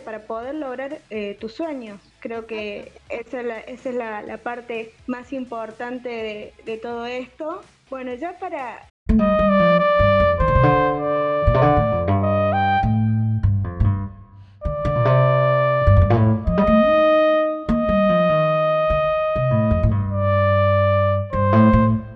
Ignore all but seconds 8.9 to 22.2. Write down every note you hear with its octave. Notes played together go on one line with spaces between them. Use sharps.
A3
G3 D#5
G3
D5
F3
D5
G2
F2
D#3 C5
D3
C3
D3
D5
A#2
C3
D3
A2
F2
G2
D#5
G5
A2
G2
F2
A2
G2
D3 D5
D3
A#2
C3
G2
F2
G2
A#2
A2
F3 D#5
G3
A3
D#4
A#3 D#5
G3
F3
D#3
D3
C3
A2
F2
A2
G2
D5
G2 C5
A2
A2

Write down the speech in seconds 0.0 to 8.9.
para poder lograr eh, tus sueños. Creo que esa es la, esa es la, la parte más importante de, de todo esto. Bueno, ya para,